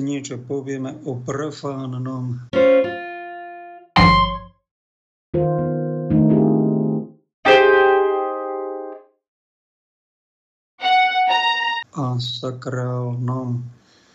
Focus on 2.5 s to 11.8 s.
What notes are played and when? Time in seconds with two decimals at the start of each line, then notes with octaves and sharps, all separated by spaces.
2.53 C#4 F4 C5
2.84 F4
3.97 G#1 G2 F3 C#5 C6
5.34 D#3 F4 A#4 C5
5.59 B3
6.10 D#3 A3 D4 D#4
6.29 C4 E4 F4 G4 G#4
7.45 D#4 G4 G#4 C5
10.81 F#5
11.30 A#5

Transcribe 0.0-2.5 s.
niečo povieme o profánnom